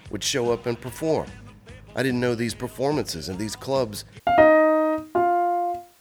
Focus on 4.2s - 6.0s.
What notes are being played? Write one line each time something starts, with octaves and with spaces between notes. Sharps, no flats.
F5
D#4 D#5
F4 F5